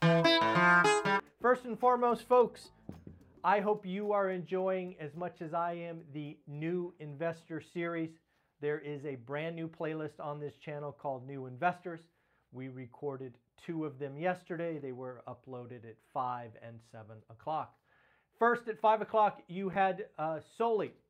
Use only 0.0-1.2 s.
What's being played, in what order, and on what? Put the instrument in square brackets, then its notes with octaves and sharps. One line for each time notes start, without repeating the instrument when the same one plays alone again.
[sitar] E3
E4
A2
F3
G#4
G3